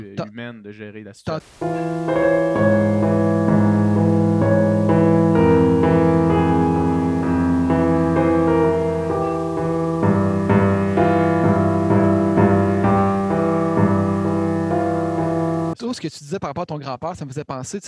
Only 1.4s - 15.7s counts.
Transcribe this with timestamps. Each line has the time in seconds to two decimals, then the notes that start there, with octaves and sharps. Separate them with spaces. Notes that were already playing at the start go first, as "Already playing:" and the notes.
1.61 E3 F4
2.08 E3 C5
2.16 C#5
2.23 C5
2.55 G#2 C#5
3.02 E3
3.48 G#2
3.96 E3
4.42 G#2 C#5
4.89 E3
5.35 F2 A#4
5.83 E3
6.30 F2 G#4
6.76 F2
7.23 F2
7.70 E3
8.16 E3 C5
8.48 A#4
8.63 E3
9.10 E3 G4
9.57 E3
10.03 G2
10.50 G2
10.97 E3 F4
11.44 G2 E4
11.90 G2 E4
12.37 G2 F4
12.84 G2 G4
13.30 E3
13.77 G2
14.25 E3
14.70 E3 F4
15.18 E3